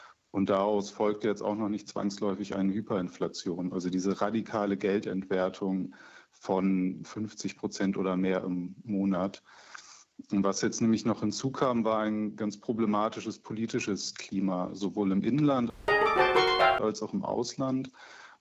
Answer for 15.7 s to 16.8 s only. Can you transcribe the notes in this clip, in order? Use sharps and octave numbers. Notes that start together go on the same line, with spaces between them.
G#4 D#5 A#5
A4 D6
F#4 C5 A5 D6
F#4 A#4 C6 C#6
C6
C#5 E5 F5 G5